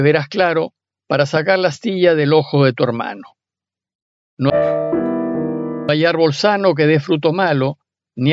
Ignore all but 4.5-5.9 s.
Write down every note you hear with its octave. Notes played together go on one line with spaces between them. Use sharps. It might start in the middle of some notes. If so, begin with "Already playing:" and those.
D#3 D5 E5
G3 B3 E4
D#3